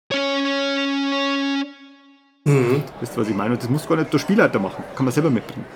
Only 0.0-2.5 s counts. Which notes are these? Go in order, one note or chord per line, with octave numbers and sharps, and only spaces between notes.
C#4 C#5